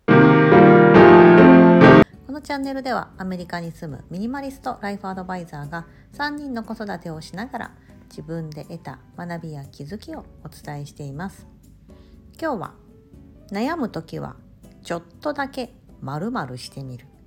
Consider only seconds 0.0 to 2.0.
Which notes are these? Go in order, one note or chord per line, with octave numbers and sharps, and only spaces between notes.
C3 D#3 A#3
D#3 G3 A#3 F4
A#2 F3 A3 D#4 G4
F3 A3 C4
C3 D#3 A3 D#4 G4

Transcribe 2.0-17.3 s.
このチャンネルではアメリカに住むミニマリストライフアドバイザーが3人の子育てをしながら 自分で得た学びや気づきをお伝えしています。今日は悩む時はちょっとだけ〇〇してみる